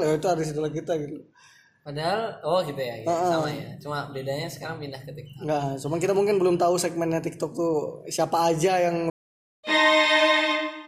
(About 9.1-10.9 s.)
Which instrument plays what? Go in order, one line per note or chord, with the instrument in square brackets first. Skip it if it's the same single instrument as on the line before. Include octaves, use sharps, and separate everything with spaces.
[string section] D#4 D#5 A5 C6 A#6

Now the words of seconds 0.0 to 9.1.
ya itu artis idola kita gitu. padahal oh gitu ya, ya, sama ya cuma bedanya sekarang pindah ke TikTok Enggak, cuma kita mungkin belum tahu segmennya TikTok tuh siapa aja yang